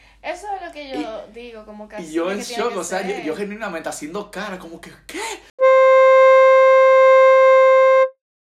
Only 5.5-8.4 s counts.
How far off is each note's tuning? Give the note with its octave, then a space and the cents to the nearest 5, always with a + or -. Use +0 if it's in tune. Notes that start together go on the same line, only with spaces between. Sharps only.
C5 +10